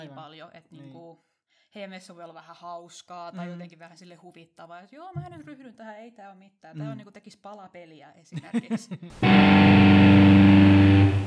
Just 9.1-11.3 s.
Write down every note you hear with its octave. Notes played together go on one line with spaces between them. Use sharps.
G2 F#4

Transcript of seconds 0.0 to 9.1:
Aivan. paljon, että Niin. niin. kuin, heidän mielessä voi olla vähän hauskaa tai Mm. jotenkin vähän sille huvittavaa, että joo, mä nyt ryhdyn tähän, ei tämä ole mitään. Tämä Mm. on niin kuin tekisi palapeliä esimerkiksi.